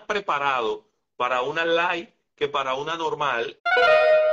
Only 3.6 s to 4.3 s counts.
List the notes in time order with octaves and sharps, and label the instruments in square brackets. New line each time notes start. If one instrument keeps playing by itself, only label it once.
[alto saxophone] F5
F#5
B4
F5
D#5